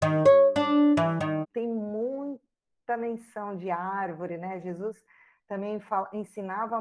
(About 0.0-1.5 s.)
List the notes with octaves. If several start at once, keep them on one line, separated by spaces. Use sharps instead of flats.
D#3
C#5
D4
E3
D#3